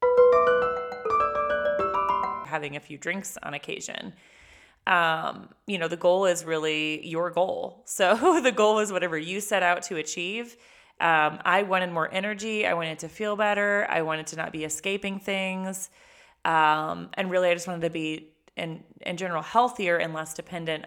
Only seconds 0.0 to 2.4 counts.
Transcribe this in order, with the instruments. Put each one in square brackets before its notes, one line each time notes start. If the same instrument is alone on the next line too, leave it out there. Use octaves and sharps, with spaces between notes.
[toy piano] B4 [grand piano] B5
[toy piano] B4 [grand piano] C6
[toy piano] E5 [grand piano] D6
[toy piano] B4 [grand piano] F#6
[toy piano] F#5 [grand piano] E6
[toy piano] F#5
F#5
[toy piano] A4 [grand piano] D6
[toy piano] D5 [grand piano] E6
[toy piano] D5 [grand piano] D6
[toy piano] D5 [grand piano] F#6
[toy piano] D5
[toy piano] G4 [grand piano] E6
[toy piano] B5 [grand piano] D6
[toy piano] B5 [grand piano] C6
[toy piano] F#5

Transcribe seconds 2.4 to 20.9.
having a few drinks on occasion." Um, you know, the goal is really your goal. So the goal is whatever you set out to achieve um, I wanted more energy. I wanted to feel better. I wanted to not be escaping things. Um, and really, I just wanted to be, in, in general, healthier and less dependent